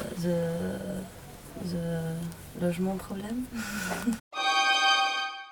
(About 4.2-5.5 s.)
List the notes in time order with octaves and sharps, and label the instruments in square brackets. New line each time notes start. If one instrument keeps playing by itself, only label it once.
[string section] G5 C#6 D#6 G6